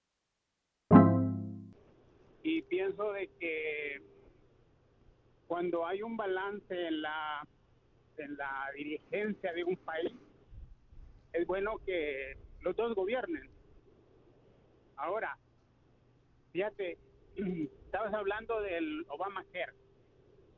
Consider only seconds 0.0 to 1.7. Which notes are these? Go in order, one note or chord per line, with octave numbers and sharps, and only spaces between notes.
G#2 F3 G#3 C4 E4